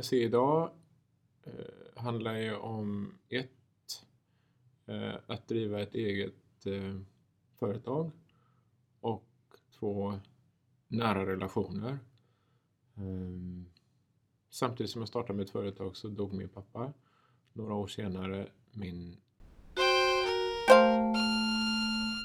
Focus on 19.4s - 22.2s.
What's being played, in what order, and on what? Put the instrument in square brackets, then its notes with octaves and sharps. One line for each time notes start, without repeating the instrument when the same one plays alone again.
[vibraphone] F#4 [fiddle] C5 G5
[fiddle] A#4
[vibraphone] A3 [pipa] G4 C5 F5
[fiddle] F6